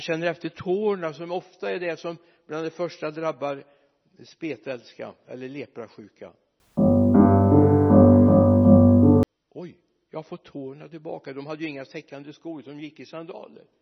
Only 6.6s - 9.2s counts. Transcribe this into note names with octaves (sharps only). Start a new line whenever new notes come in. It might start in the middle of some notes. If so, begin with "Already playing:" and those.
G1
G2
D3
G1
G1
G1
D3